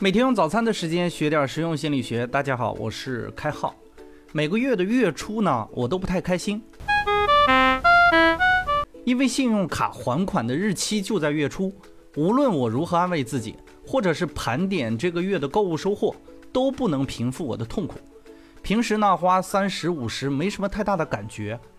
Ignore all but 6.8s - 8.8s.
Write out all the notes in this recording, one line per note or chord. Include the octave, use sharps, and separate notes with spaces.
G#5
G#4
D5
C4
F5
E4
F#5
D5